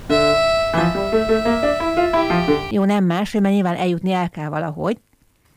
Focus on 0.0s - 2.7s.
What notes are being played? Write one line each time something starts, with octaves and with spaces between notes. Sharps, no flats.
D3 E5
E3
F3 E5
G3
A3
A3
A#3
D4
E4
F4
E4 G4
F3
D3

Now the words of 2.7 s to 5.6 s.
Jó, nem másfél, mert nyilván eljutni el kell valahogy,